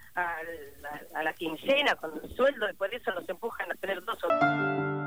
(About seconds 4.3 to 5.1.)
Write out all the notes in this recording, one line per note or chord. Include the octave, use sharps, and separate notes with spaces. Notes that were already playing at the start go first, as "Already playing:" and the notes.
Already playing: D4 E5
D3 F5
G3
D3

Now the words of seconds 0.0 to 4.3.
a, la, quincena con el sueldo y por eso nos empujan a tener dos o